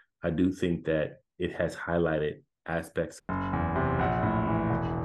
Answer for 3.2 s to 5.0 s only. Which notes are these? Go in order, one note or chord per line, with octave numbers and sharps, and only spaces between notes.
F#1
E2
C3
A#1 F#5
A2
E3
E1